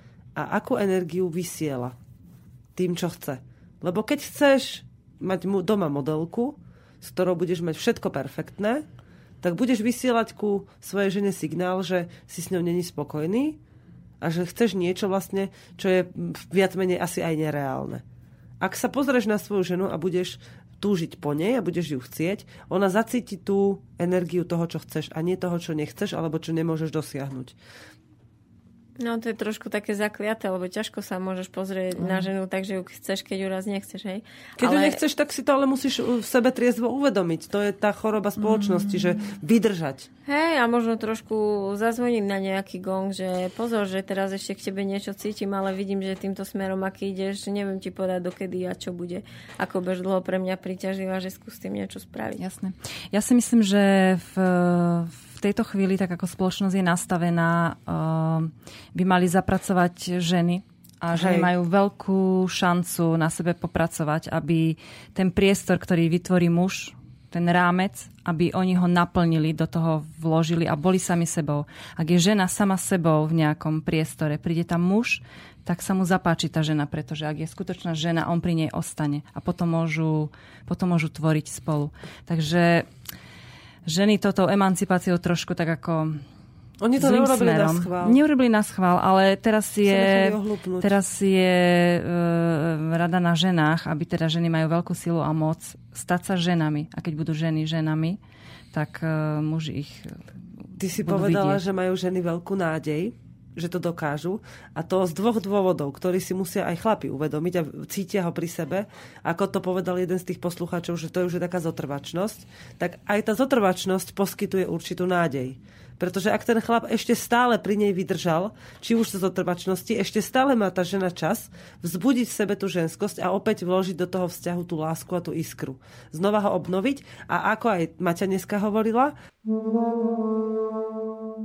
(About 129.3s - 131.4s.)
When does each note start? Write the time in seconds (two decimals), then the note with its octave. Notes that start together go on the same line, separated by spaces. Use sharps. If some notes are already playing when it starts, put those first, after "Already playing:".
129.45 A3
129.62 A3
129.72 A#3
129.99 A3
130.08 A#3
130.17 A3